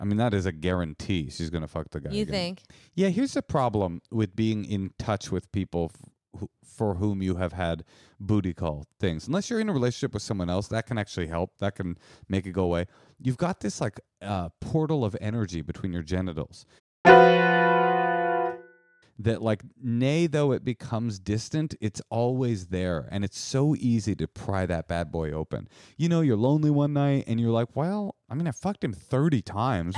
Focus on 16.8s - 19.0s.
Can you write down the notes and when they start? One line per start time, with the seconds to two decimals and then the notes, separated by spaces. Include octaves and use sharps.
17.05 F3 F4 F#4 B4